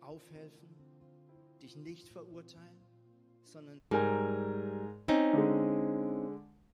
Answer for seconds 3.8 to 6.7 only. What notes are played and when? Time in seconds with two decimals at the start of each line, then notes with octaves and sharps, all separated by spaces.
3.91 G#2 G3 A#4 G#5
5.08 C4 C#4 D#4
5.33 D3 G#3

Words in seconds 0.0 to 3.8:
aufhelfen, dich nicht verurteilen, sondern